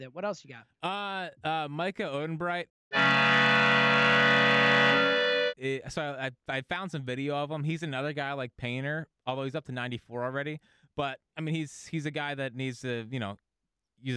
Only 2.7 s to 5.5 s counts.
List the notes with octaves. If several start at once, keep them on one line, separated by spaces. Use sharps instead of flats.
C#3 F#3 A3 C#4 B4 D5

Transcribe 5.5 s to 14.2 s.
eh, so I, I found some video of him. He's another guy like Painter, although he's up to 94 already. But I mean, he's he's a guy that needs to, you know, use